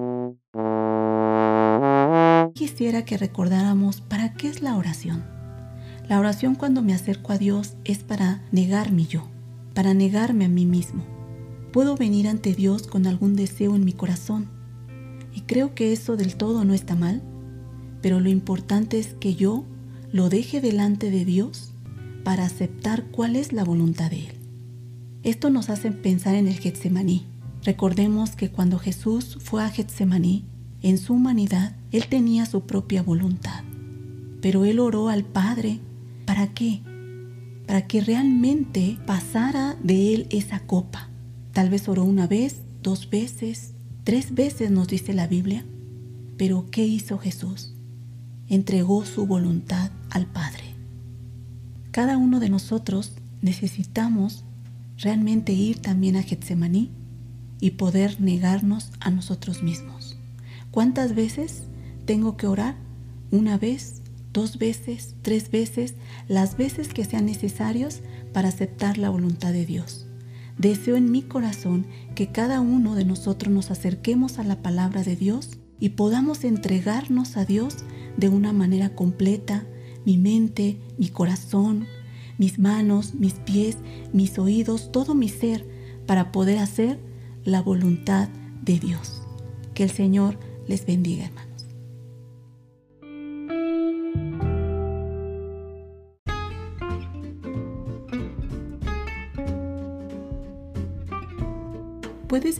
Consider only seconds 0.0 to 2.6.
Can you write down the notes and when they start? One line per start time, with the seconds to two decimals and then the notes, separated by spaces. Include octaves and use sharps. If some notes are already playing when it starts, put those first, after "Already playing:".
Already playing: B2
0.56 A2
1.79 C#3
2.10 E3